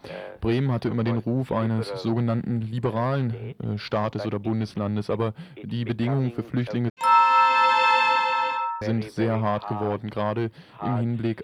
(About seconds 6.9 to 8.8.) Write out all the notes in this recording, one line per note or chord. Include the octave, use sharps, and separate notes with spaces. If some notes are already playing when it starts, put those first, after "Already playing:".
C5 A5 A#5 E6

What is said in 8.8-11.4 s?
sind sehr hart geworden, gerade im Hinblick